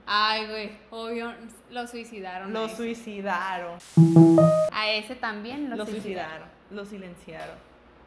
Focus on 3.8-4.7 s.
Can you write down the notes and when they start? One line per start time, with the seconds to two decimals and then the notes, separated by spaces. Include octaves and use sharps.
3.97 E3
4.16 E3
4.38 D#5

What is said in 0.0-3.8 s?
Ay, güey, obvio, lo suicidaron. Lo suicidaron.